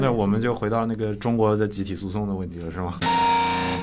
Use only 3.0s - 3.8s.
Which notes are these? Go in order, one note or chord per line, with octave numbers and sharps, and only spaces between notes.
F2 A#4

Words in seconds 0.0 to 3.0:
那我们就回到那个中国的集体诉讼的问题了，是吗？